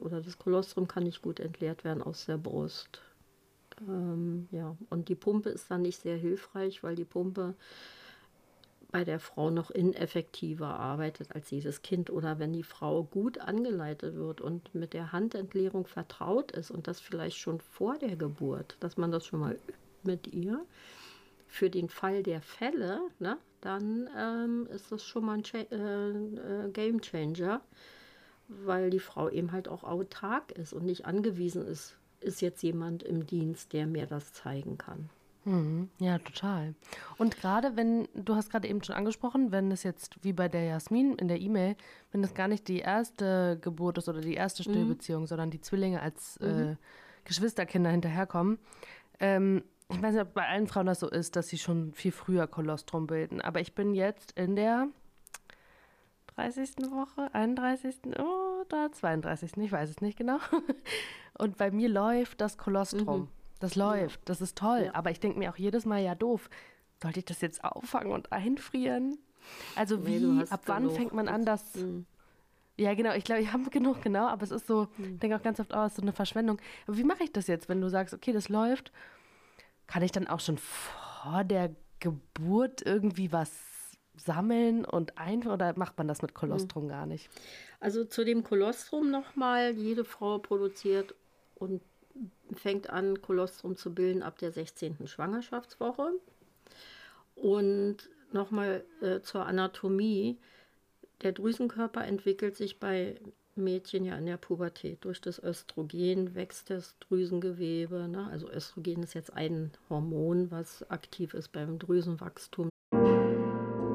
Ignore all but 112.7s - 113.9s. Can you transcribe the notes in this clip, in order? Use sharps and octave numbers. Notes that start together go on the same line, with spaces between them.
A#2 G3 A3 A#3 C4 F4
A3 C4 F4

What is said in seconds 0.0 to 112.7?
Oder das Kolostrum kann nicht gut entleert werden aus der Brust. Ähm, ja, und die Pumpe ist dann nicht sehr hilfreich, weil die Pumpe bei der Frau noch ineffektiver arbeitet als jedes Kind. Oder wenn die Frau gut angeleitet wird und mit der Handentleerung vertraut ist und das vielleicht schon vor der Geburt, dass man das schon mal übt mit ihr, für den Fall der Fälle, ne, dann ähm, ist das schon mal ein Cha äh, äh, Game Changer weil die Frau eben halt auch autark ist und nicht angewiesen ist, ist jetzt jemand im Dienst, der mir das zeigen kann. Mhm. Ja, total. Und gerade wenn, du hast gerade eben schon angesprochen, wenn es jetzt wie bei der Jasmin in der E-Mail, wenn es gar nicht die erste Geburt ist oder die erste mhm. Stillbeziehung, mhm. sondern die Zwillinge als äh, mhm. äh, Geschwisterkinder hinterherkommen. Ähm, ich weiß nicht, ob bei allen Frauen das so ist, dass sie schon viel früher Kolostrum bilden. Aber ich bin jetzt in der 30. Woche, 31. oder 32. Ich weiß es nicht genau. Und bei mir läuft das Kolostrum. Mhm. Das läuft, ja. das ist toll. Ja. Aber ich denke mir auch jedes Mal, ja doof, sollte ich das jetzt auffangen und einfrieren? Also wie, nee, ab wann fängt man an, das... Mhm. Ja, genau, ich glaube, ich habe genug, genau, aber es ist so, mhm. ich denke auch ganz oft, oh, es ist so eine Verschwendung. Aber wie mache ich das jetzt, wenn du sagst, okay, das läuft, kann ich dann auch schon vor der Geburt irgendwie was sammeln und ein oder macht man das mit Kolostrum mhm. gar nicht? Also zu dem Kolostrum nochmal, jede Frau produziert und fängt an, Kolostrum zu bilden ab der 16. Schwangerschaftswoche. Und nochmal äh, zur Anatomie. Der Drüsenkörper entwickelt sich bei Mädchen ja in der Pubertät. Durch das Östrogen wächst das Drüsengewebe. Ne? Also Östrogen ist jetzt ein Hormon, was aktiv ist beim Drüsenwachstum.